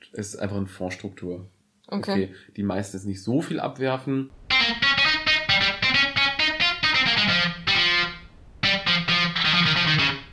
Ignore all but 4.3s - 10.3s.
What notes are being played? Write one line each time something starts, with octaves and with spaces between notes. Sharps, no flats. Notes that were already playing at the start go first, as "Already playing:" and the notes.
C4
A#3
C#4
C#4
D#4
D#4
G3
G3
C4
C#4
C#4
D#4
F4
D#4
C4
A#3
G#3
F3
G3
F3
G3
F3
F3
D#3
F3
D#3
F3
D#3
C#3